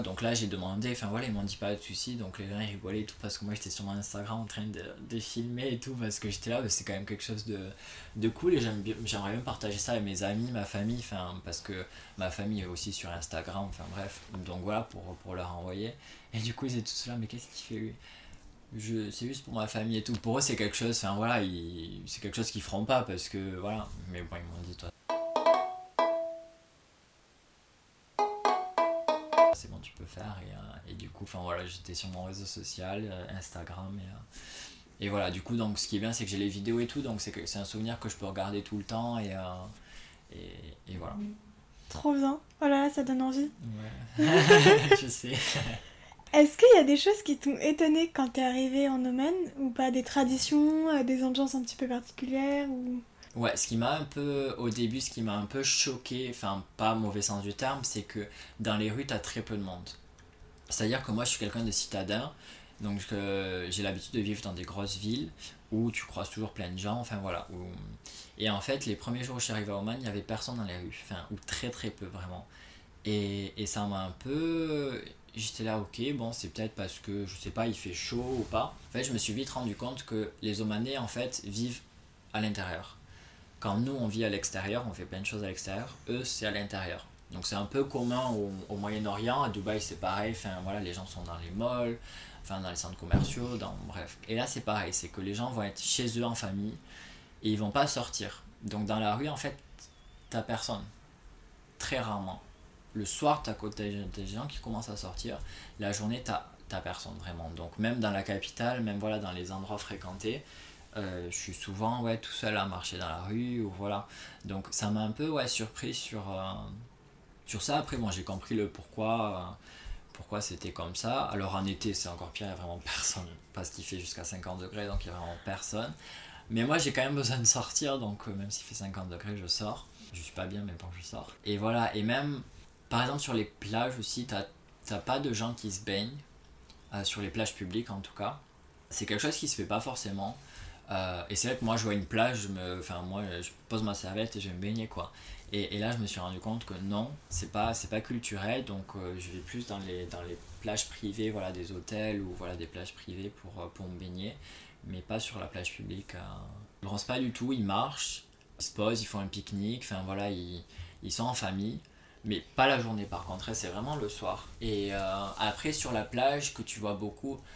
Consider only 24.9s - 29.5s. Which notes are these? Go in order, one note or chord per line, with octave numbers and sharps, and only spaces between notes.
E4
D#4
E4
F#4
E4
G#4
G#4
F#4
E4
D#4
D#4
E4